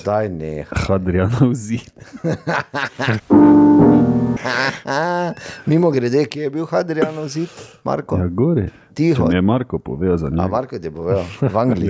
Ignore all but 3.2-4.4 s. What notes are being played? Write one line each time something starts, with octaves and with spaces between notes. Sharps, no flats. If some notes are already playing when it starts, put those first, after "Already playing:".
G#2 F3 A3 D4
E2 B2 G3 A#3